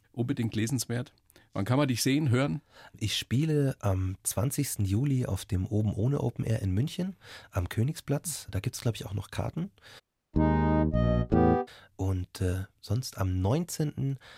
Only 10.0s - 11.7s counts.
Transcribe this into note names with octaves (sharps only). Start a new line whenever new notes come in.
D#2 G#3 D#4
A#1 B2 D#5
E2 A2 B3 G4